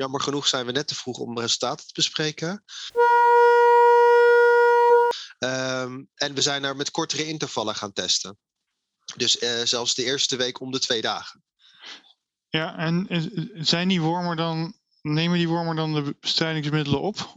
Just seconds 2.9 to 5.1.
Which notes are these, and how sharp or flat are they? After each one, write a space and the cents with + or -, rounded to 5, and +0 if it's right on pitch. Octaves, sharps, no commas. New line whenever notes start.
A#4 +40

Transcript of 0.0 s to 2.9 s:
Jammer genoeg zijn we net te vroeg om resultaten te bespreken.